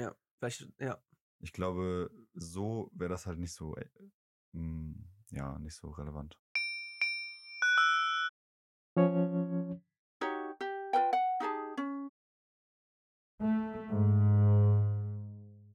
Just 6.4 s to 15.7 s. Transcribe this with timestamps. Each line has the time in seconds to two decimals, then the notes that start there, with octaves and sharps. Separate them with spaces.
6.55 D7
7.02 D7
7.62 F#6
7.78 E6
8.97 F3 C#4 C#5
10.21 D#4 F#4 G4 C#5
10.61 G4
10.93 F4 A#4 B4 G5
11.13 F#5
11.40 D#4 G4 G#4 A5
11.77 C#4
13.40 A3
13.91 G#2